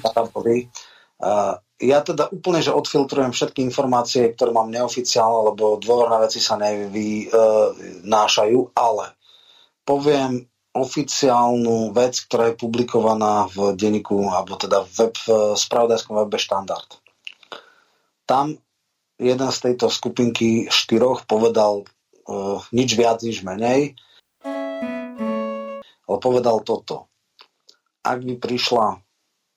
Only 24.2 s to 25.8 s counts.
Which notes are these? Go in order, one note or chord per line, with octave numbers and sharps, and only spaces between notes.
C#4 E5
B3
A3 C#5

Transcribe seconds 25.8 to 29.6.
ale povedal toto. Ak by prišla,